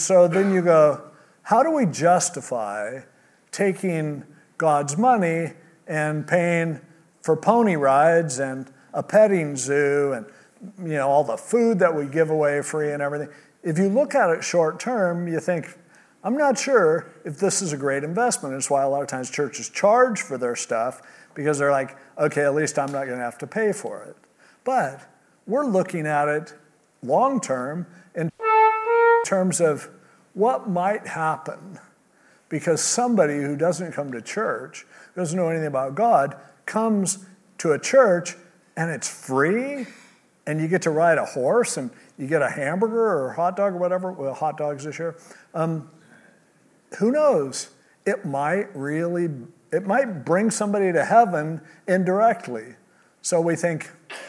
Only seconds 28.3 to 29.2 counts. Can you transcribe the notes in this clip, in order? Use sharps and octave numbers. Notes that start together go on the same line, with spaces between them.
A4
A#4